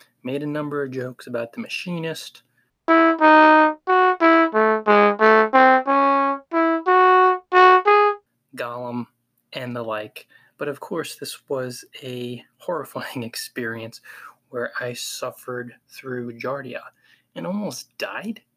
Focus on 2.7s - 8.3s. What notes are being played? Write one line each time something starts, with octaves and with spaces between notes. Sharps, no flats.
E4
D#4
F#4
E4
A3
G#3
A3
C4
C#4
E4
F#4
F#4
G#4